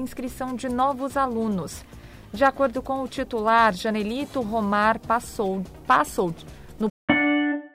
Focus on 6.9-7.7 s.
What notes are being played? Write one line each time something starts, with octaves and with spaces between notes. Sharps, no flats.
D4 F#5